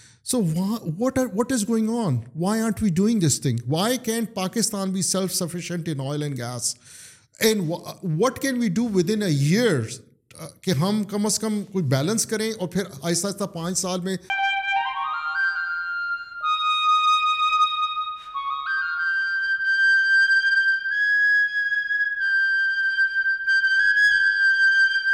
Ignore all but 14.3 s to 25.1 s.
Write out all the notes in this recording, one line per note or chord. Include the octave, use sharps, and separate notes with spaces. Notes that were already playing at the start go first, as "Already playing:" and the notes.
Already playing: G5
A#5
C6
C#6
D#6
F6
G6
F6
D#6
C#6
D#6
G6
F6
G6
G6
G#6
G6
G6
G6
G#6
G#6
G6